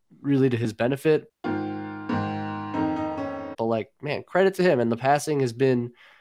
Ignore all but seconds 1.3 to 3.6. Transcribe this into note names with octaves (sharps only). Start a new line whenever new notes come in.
G#2 D#3 F4
G#2 D#3
F2 D#3 D#4
D#4
C#4